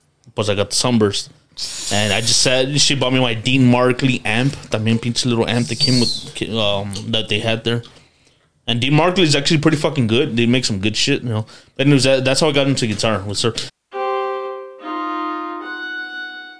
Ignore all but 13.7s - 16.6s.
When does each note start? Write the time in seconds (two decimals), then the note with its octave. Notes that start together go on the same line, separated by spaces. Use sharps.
13.92 G4 C5
14.79 D#4 F4
15.62 F#5